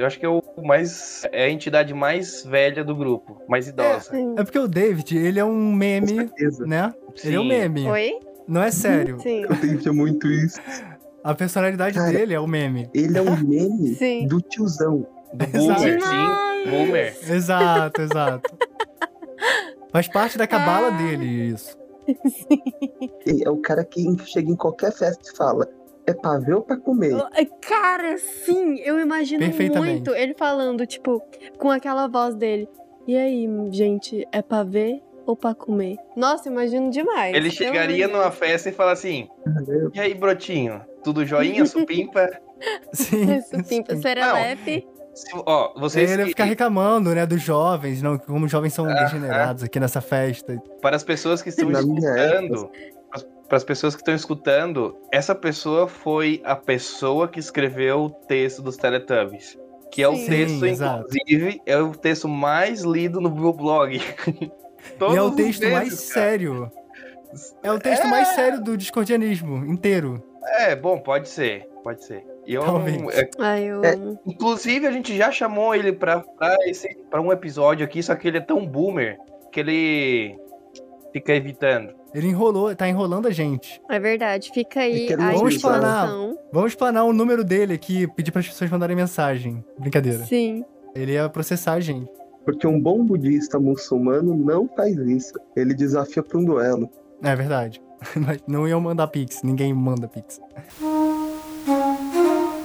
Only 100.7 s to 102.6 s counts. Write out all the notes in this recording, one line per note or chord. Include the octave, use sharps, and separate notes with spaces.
D#4
C#4
F4
D#4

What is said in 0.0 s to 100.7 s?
Eu acho que é o mais. É a entidade mais velha do grupo, mais idosa. Sim. É porque o David, ele é um Com meme, certeza. né? Ele é um Sim. meme. Oi? Não é sério. Sim. O David é muito isso. A personalidade Cara, dele é o meme. Ele é um meme Sim. do tiozão. Do. Boomer, sim. Boomer. Exato, exato. Faz parte da cabala Ah. dele, isso. Ele é o cara que chega em qualquer festa e fala: é pra ver ou pra comer? Ai, Cara, sim, eu imagino muito ele falando, tipo, com aquela voz dele. E aí, gente, é pra ver ou pra comer? Nossa, imagino demais. Ele chegaria numa festa e fala assim: E aí, brotinho? Tudo joinha, supimpa? Sim. Supimpa, serelepe. Se- ó, vocês. Ele ia ficar reclamando, né, dos jovens, não, como os jovens são Ah, degenerados aqui nessa festa. Para as pessoas que estão escutando, para as pessoas que estão escutando, essa pessoa foi a pessoa que escreveu o texto dos Teletubbies. Que é o Sim. texto, Sim, exato. inclusive, é o texto mais lido no meu blog. E é o texto vezes, mais cara. sério. É o texto mais sério do discordianismo inteiro. É, bom, pode ser, pode ser. E eu, Talvez. é, Ai, eu É. inclusive, a gente já chamou ele pra, pra, esse, pra um episódio aqui, só que ele é tão boomer que ele fica evitando. Ele enrolou, tá enrolando a gente. É verdade. Fica aí É a Vamos informação. Vamos planar o número dele aqui, pedir para as pessoas mandarem mensagem. Brincadeira. Sim. Ele ia processar a gente. Porque um bom budista muçulmano não faz isso. Ele desafia pra um duelo. É verdade. Mas não iam mandar pix, ninguém manda pix.